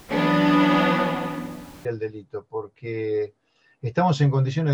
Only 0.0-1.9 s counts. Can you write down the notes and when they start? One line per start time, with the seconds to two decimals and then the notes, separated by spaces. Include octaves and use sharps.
0.11 E3 F#3 B3 C#4 D4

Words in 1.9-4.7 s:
el delito, porque estamos en condiciones